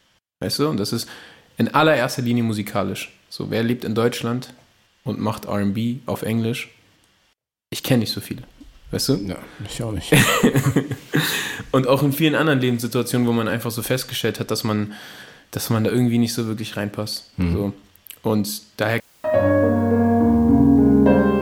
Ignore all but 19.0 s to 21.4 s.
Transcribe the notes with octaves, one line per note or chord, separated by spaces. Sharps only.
D#5
G2 C#5
A#3
A#3
D#2
C#3
G#3
G3 C5